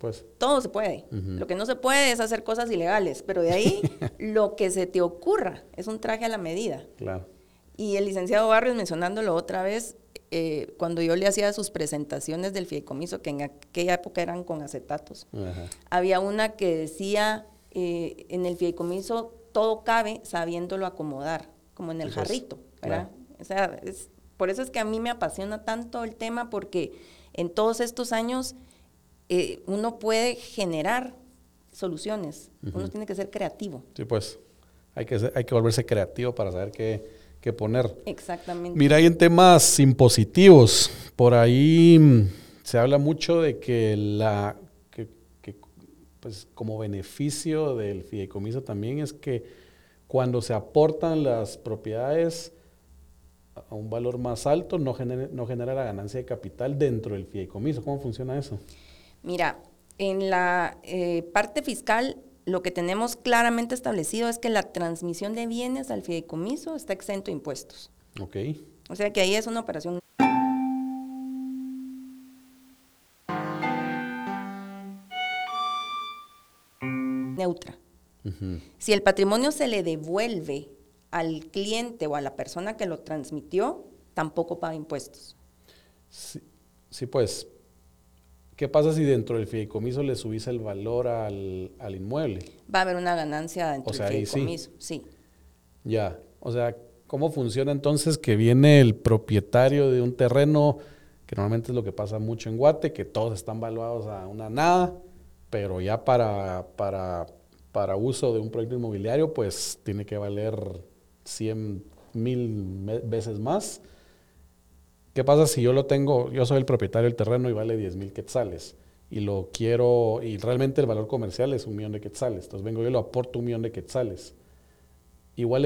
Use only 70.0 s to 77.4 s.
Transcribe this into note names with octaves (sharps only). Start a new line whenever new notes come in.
C4 G5 A5
G#2 D#3 F3 F#5 C6
B3 G5 A5 C7
G3
F#5
D6
C3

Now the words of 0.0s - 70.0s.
pues. Todo se puede. Lo que no se puede es hacer cosas ilegales, pero de ahí lo que se te ocurra es un traje a la medida. Claro. Y el licenciado Barrios, mencionándolo otra vez, eh, cuando yo le hacía sus presentaciones del fideicomiso, que en aquella época eran con acetatos, había una que decía, eh, en el fideicomiso todo cabe sabiéndolo acomodar, como en el pues, jarrito, ¿verdad? O sea, es- por eso es que a mí me apasiona tanto el tema, porque en todos estos años eh, uno puede generar soluciones, uno tiene que ser creativo. Sí, pues. Hay que, ser- hay que volverse creativo para saber qué, qué poner. Exactamente. Mira, hay en temas impositivos. Por ahí mm, se habla mucho de que la que, que, pues como beneficio del fideicomiso también es que cuando se aportan las propiedades a un valor más alto no genera, no genera la ganancia de capital dentro del fideicomiso. ¿Cómo funciona eso? Mira, en la eh, parte fiscal lo que tenemos claramente establecido es que la transmisión de bienes al fideicomiso está exento de impuestos. Ok. O sea que ahí es una operación